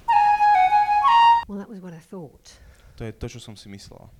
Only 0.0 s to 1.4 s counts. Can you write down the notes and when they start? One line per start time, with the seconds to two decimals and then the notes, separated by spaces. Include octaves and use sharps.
0.08 A#5
0.13 G#5
0.39 G#5
0.55 F#5
0.71 G#5
0.87 G#5
1.03 C#6
1.08 A#5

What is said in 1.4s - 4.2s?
Well, that was what I thought. To je to, čo som si myslela.